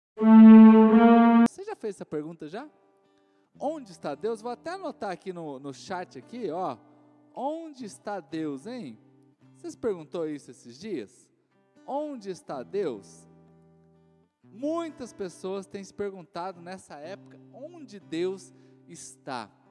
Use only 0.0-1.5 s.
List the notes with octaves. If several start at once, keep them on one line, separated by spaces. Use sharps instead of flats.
A3
A#3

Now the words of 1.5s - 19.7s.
Você já fez essa pergunta já? Onde está Deus? Vou até anotar aqui no, no chat aqui, ó. Onde está Deus, hein? Você se perguntou isso esses dias? Onde está Deus? Muitas pessoas têm se perguntado nessa época onde Deus está.